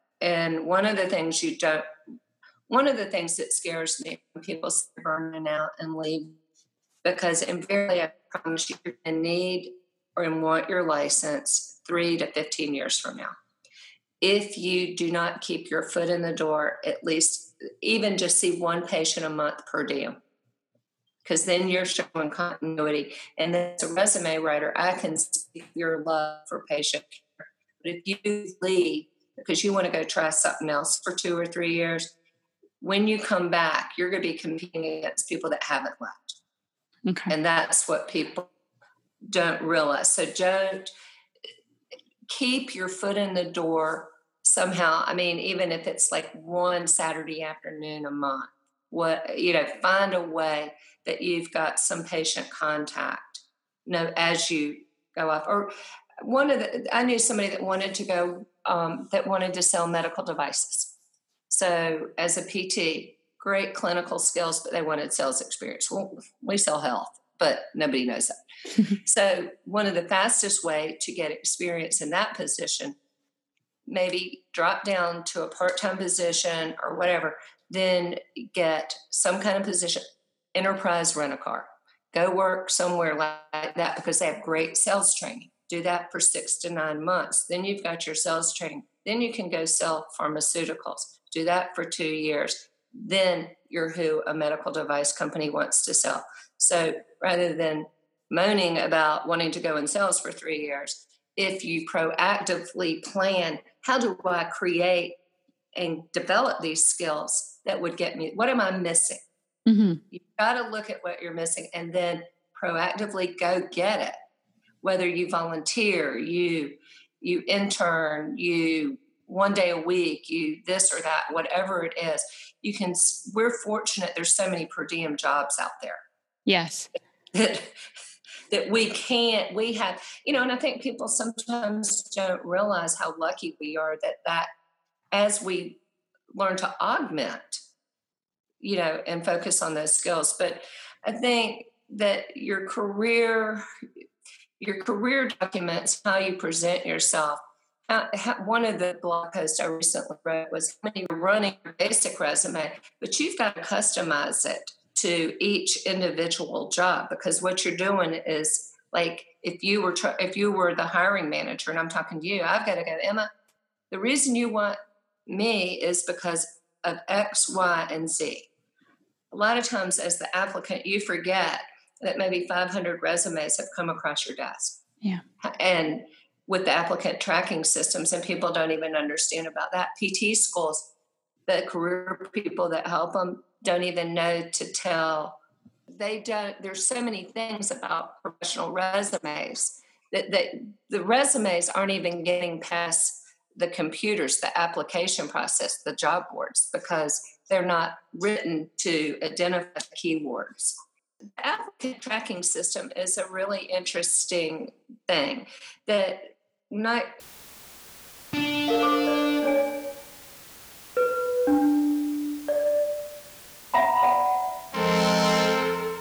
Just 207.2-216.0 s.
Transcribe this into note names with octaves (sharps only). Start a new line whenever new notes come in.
D4
A#4 F5
C5 D6
D5
D4 C#5 G#5
B4
D4
D5
E5 F#5 A#5 B5
D5 F#5
F2 F3 G#3 C4 A4 A#4 C6